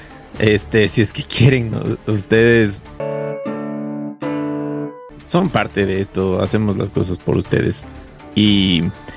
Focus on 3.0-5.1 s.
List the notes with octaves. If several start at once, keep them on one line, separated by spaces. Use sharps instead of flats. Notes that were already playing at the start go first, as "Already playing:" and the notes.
Already playing: D3 A3 D4 C#5
D3 A3 D4
D3 A3 D4 B4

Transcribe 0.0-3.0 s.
este, si es que quieren, ustedes